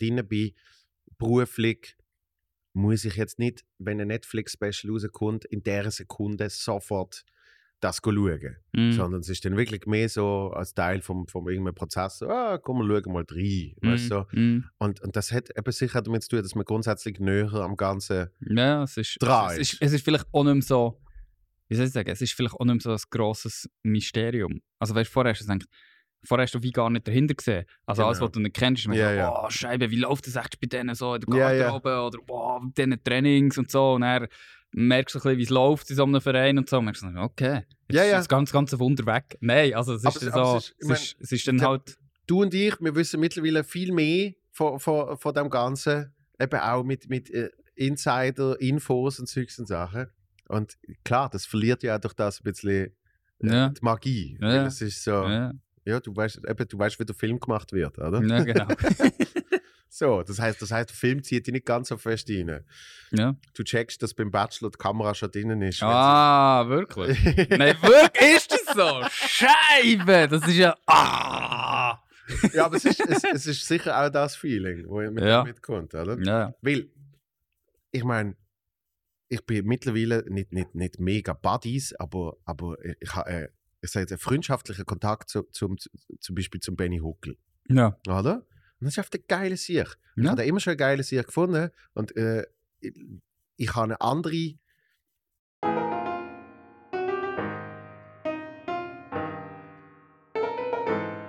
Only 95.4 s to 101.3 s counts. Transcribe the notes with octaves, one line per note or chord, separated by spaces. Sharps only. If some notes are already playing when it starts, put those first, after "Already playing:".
A2 E3 G#4
A#4
F4
F4
F#4
G4
G4
G#2 D#3
D#4
F4
G2 D#3
A4
A#4
B4
A#4
G#2 E3 A4